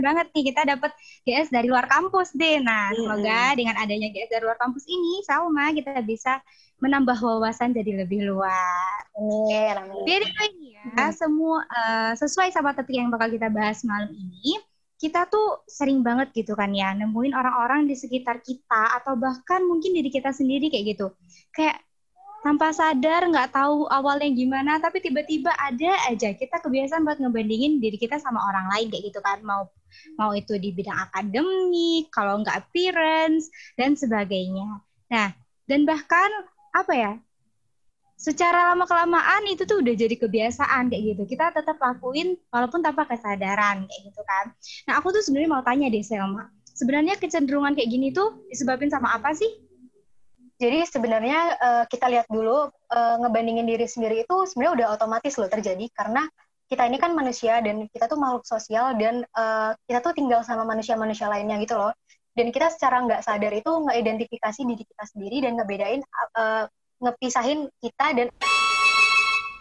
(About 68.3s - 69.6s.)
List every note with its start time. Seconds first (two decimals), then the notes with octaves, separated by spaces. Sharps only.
68.42 C#6 E6